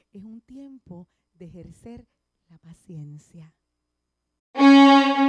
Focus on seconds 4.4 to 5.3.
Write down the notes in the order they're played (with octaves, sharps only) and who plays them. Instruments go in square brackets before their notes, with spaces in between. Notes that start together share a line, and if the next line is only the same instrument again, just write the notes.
[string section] C#4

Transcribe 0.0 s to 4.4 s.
es un tiempo de ejercer la paciencia.